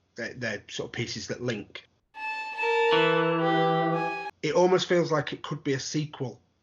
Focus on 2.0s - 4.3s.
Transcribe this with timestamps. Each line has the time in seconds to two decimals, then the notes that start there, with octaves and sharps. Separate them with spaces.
2.16 A5
2.55 A#4 A5
2.92 E3
3.40 G4
3.94 G#5